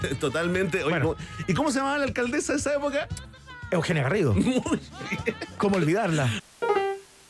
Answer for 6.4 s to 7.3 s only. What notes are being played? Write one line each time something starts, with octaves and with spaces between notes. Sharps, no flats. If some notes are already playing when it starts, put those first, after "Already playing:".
A#4
G#4
G4